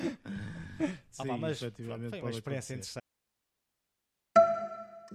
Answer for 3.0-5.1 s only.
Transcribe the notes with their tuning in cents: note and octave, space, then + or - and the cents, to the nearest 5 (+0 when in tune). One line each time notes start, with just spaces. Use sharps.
E5 +30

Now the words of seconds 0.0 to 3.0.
Ah, pá, mas efetivamente foi uma experiência acontecer.